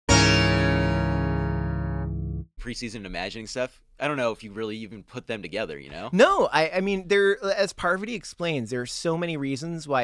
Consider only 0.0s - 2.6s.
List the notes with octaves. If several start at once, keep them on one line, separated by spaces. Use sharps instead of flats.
C#2 G#2 C#3 E3 C#4 A#4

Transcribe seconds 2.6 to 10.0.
preseason and imagining stuff. I don't know if you really even put them together. You know? No, I, I mean, there, as Parvati explains, there are so many reasons why